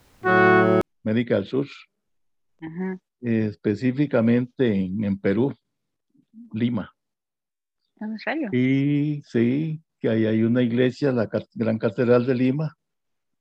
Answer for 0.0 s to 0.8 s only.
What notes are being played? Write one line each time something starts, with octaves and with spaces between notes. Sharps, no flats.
A2 F#3 F#4